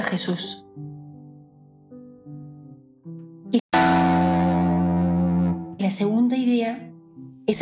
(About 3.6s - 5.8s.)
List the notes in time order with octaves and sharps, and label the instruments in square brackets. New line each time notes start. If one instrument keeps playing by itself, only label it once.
[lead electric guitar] F2 [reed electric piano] E4 F#5 A5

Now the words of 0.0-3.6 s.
Jesús. Y